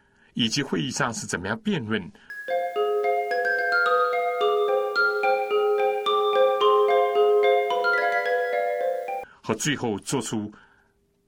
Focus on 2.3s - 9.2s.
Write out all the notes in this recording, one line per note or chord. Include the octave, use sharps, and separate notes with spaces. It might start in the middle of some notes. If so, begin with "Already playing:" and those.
Already playing: G#6
C5 F5
G#4
C5 F5
B4 G#6
G6
F5 G6
F6
B4 D#6
F5
G#4 D6
C5 G5
G#4 F6
C5 G5
G#4
C5 G5
G#4 D6
C5 G5
G#4 C6
C5 F5
G#4
C5 F5
B4 B5
F6
B6
D5 F5 G#6
B6
B4 G#6
D5 F5
C5
G5